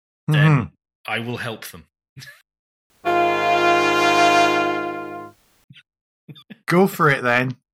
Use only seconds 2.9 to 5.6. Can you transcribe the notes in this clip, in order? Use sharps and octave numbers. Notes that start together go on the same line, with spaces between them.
G#2 D#3 F4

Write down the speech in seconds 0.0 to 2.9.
then Mhm. I will help them.